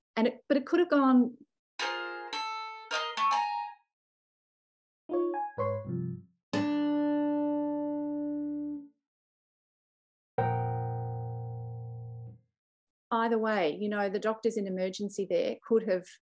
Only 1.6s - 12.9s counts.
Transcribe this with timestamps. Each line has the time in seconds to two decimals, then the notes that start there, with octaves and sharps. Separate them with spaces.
1.79 F4 G#4 A#4 C5
2.33 A4
2.91 A#4 D#5 A5 C6
3.17 A3
3.31 G#5 A#5
5.09 D#4 F4 C#5
5.34 G#5
5.57 G#2 B4 C#5 C6
5.85 G2 C3 F3
6.53 D2 D4
10.38 F2 A#2 A#4 C5 F#5 G5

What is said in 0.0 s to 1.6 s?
And it, but it could have gone